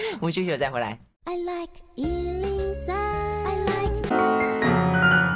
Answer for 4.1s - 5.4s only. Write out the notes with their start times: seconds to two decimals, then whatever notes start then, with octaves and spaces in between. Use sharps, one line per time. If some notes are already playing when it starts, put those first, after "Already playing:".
Already playing: A3 C4 D#4 F#4 F6
4.19 C#6
4.40 C7
4.62 F2 C#3 F#3 A#6
4.94 F#6
5.02 F6
5.11 F#6